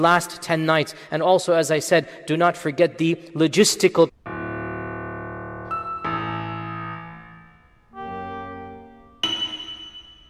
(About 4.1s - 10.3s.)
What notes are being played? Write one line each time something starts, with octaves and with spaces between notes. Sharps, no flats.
D1
E6
A1
F#2 A#3 G4
F#7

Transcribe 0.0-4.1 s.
last 10 nights. And also, as I said, do not forget the logistical